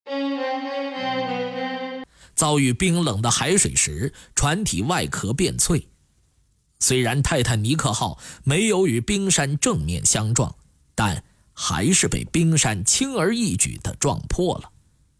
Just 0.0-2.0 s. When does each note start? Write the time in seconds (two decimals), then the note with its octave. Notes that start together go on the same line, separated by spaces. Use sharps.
0.09 C#4
0.38 C4
0.67 C#4
0.96 B2 F#3 C4
1.26 B3
1.55 C4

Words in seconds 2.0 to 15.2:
遭遇冰冷的海水时，船体外壳变脆。虽然泰坦尼克号没有与冰山正面相撞，但还是被冰山轻而易举地撞破了。